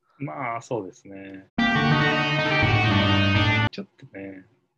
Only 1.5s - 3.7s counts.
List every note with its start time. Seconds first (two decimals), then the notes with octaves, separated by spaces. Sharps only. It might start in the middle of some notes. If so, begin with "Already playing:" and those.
1.58 A#3 G4
1.75 D3 F#4
1.91 D3 D#4
2.01 F#4
2.12 D#4
2.39 D#4
2.46 A4
2.51 G4
2.63 A2 F#4
2.75 F#4
2.84 D#4
2.88 G2
2.93 D4
3.02 D#4
3.35 A2 D4